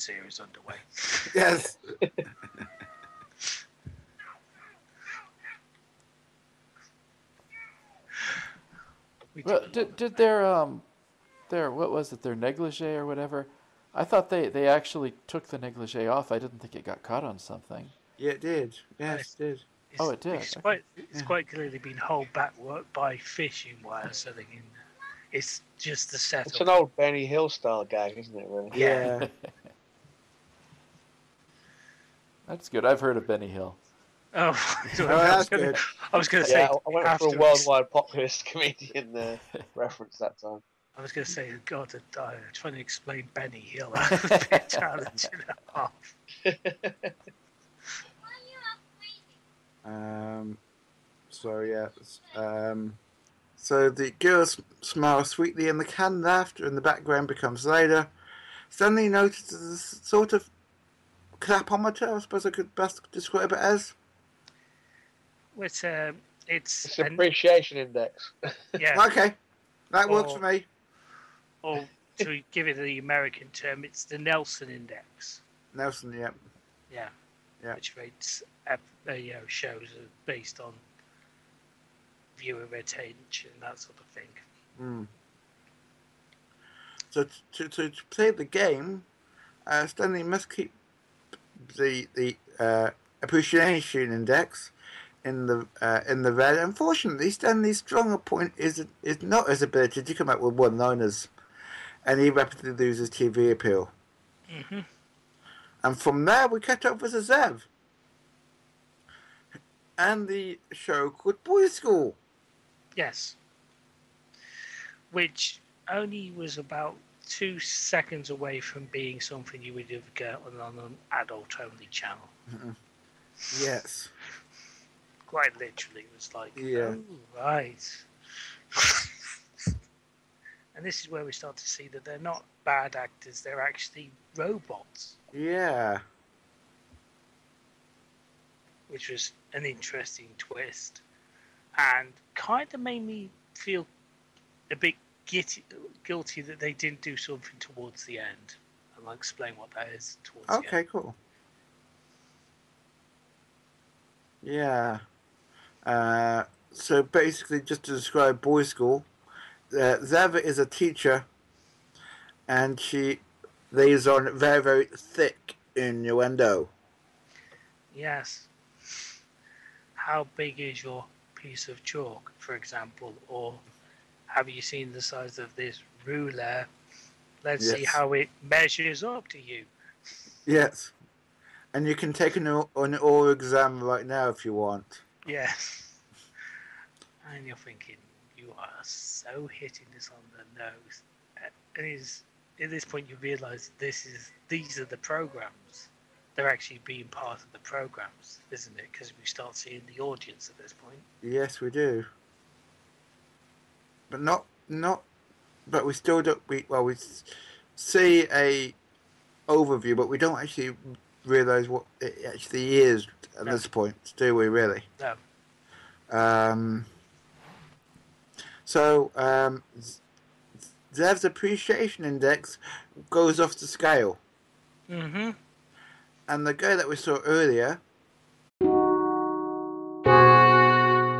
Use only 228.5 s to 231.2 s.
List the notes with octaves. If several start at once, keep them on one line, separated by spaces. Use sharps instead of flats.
D#4 F#4
B2 F#4 G#4 C5